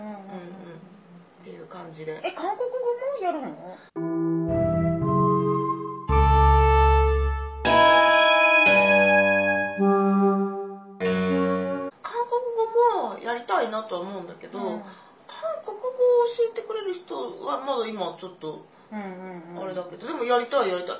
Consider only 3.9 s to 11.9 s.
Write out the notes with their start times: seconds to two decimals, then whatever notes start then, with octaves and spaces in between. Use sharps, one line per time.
3.96 E3 E4 G4
4.49 E1 E2 G2 E5
5.01 C#3 F#3 G#4 C6
6.09 C#2 A4 D6
7.65 D#4 E4 G#5
8.66 G2
9.77 G3
11.01 F#2 F#3
11.29 C#4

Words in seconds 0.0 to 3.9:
うんうん、っていう感じで。え、韓国語もやるの？